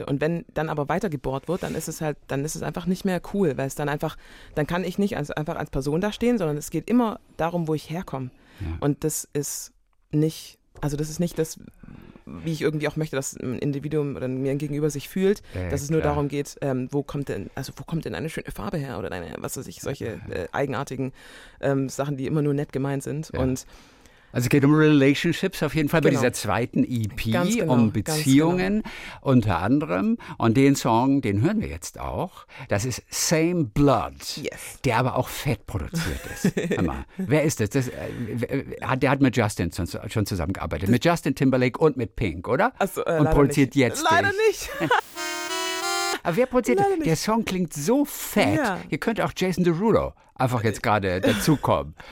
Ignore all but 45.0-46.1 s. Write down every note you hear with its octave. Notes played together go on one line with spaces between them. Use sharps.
D#4 F4
E4 F#4
F4 G4